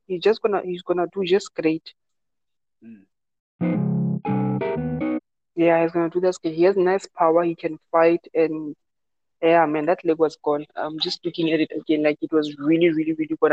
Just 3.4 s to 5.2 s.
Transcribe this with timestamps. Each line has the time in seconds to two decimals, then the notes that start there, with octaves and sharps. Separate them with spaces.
3.61 F3 B3 D#4 C5
3.74 C#3 F3 G#3
4.25 C3 G3 D4 A4 G#5
4.61 G4 G#4 A#4 E5
4.76 D#2 B3
5.01 B3 D#4 C#5